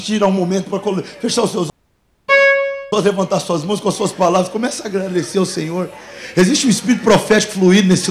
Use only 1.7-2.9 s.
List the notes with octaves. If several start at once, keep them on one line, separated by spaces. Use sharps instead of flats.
C#5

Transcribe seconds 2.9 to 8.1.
olhos, levantar suas mãos com as suas palavras, começa a agradecer ao Senhor. Existe um espírito profético fluido nesse